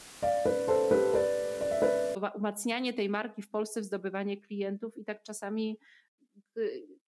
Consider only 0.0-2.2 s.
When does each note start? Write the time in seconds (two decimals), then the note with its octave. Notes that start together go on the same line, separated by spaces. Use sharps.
0.22 D5 F5
0.45 B4 D5
0.67 A4 C5
0.91 G4 B4
1.14 B4 D5
1.61 D5
1.71 E5
1.82 B4 D5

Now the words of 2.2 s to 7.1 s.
umacnianie tej marki w Polsce, w zdobywanie klientów i tak czasami y,